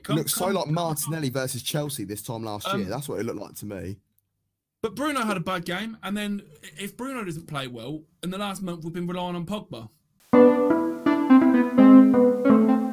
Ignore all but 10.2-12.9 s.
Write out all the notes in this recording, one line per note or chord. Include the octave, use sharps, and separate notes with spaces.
B3 D4
E4
D4 E4
C4
E4
B3
G#3 C4
B3
C#4
A3 C4
C4